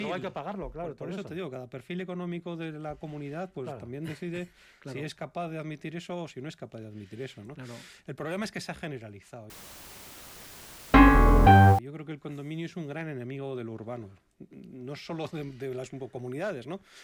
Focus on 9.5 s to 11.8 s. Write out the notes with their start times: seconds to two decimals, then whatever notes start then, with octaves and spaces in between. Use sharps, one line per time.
10.94 G1 D3 C4 C#4
11.14 E1
11.47 G2 G5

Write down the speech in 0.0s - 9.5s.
Pero hay que pagarlo, claro. Por, eso, te digo, cada perfil económico de la comunidad, pues también decide si es capaz de admitir eso o si no es capaz de admitir eso. ¿no? El problema es que se ha generalizado.